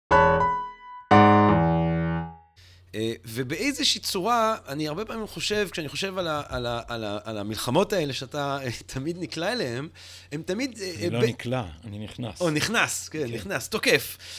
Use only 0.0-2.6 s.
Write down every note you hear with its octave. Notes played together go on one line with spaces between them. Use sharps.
E1 C#5 A5 B5 F#6
B5
G#2 D5 F#5
E2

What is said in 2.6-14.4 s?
אה, ובאיזושהי צורה, אני הרבה פעמים חושב, כשאני חושב על, ה, על, ה, על, ה, על המלחמות האלה שאתה תמיד נקלע אליהן, הם תמיד... אני לא ב... נקלע, אני נכנס. או נכנס, כן, כן, נכנס, תוקף.